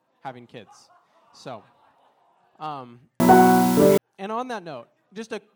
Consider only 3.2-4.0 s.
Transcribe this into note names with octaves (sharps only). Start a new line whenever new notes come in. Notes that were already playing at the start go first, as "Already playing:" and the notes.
Already playing: B2 F#3 B3 E4
F#4 F#5
D3 G3 D4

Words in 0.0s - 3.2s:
having kids. So, um,